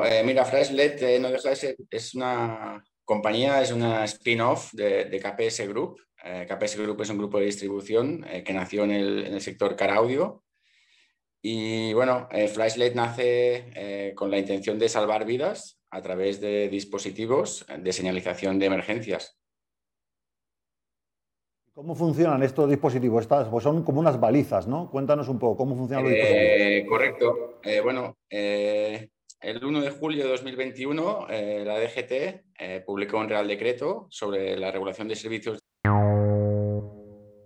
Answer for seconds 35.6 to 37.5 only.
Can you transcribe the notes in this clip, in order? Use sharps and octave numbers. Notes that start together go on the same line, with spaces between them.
G#2